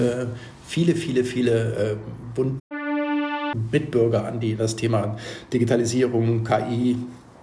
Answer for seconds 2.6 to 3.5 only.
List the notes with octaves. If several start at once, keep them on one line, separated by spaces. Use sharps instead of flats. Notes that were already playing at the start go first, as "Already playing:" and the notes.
D4
D4